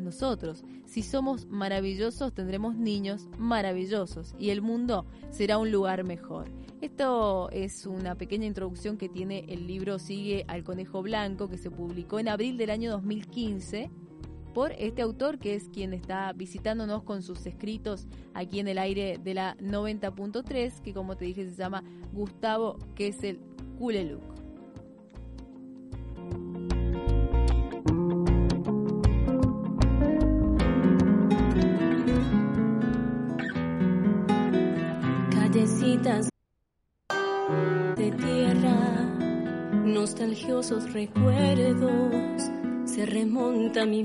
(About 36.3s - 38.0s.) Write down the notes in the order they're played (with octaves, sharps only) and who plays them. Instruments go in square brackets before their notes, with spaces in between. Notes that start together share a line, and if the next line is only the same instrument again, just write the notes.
[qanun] G3 D#4 [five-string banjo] G4
[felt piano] D#3 [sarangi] F#3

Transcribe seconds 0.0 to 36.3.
nosotros. Si somos maravillosos tendremos niños maravillosos y el mundo será un lugar mejor. Esto es una pequeña introducción que tiene el libro Sigue al Conejo Blanco que se publicó en abril del año 2015 por este autor que es quien está visitándonos con sus escritos aquí en el aire de la 90.3 que como te dije se llama Gustavo que Callecitas